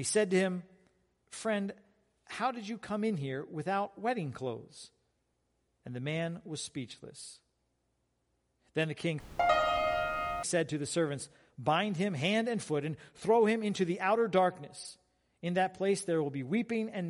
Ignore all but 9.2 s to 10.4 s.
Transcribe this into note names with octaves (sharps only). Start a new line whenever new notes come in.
F5
D#5